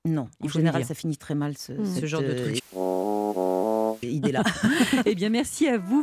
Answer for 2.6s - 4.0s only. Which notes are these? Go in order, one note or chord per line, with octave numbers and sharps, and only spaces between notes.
F#2
G#2
F#2
A2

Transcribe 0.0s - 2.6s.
Non, il en général, dire. ça finit très mal, ce, Mm. Ce genre de euh, truc.